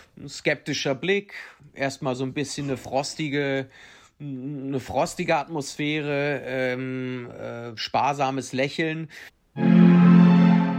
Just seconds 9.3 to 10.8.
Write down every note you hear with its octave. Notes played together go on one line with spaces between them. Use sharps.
C#3 F3 A3 C4 G#5
A5